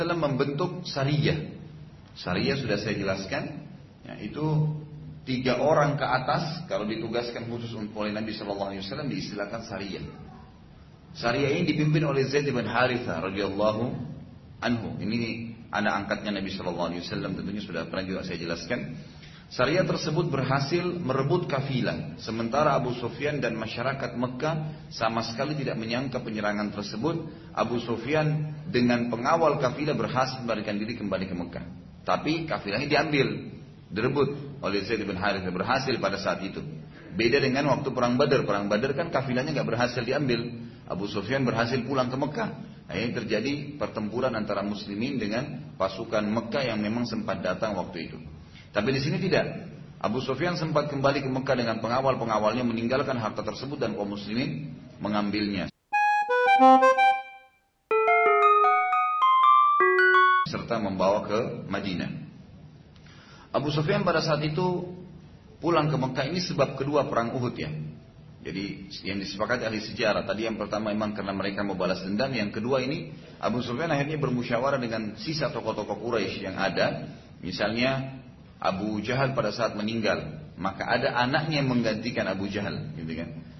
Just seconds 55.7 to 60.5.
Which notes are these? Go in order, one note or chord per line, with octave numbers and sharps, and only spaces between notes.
G#5
B4
G5
C4
C5
G5
A4
F5
G#4
D#6
F#5
D#6
C6
D6
F#4
F#6
C#6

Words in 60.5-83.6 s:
serta membawa ke Madinah. Abu Sufyan pada saat itu pulang ke Mekah ini sebab kedua perang Uhud ya. Jadi yang disepakati ahli sejarah tadi yang pertama memang karena mereka mau balas dendam, yang kedua ini Abu Sufyan akhirnya bermusyawarah dengan sisa tokoh-tokoh Quraisy yang ada, misalnya Abu Jahal pada saat meninggal, maka ada anaknya yang menggantikan Abu Jahal, gitu kan?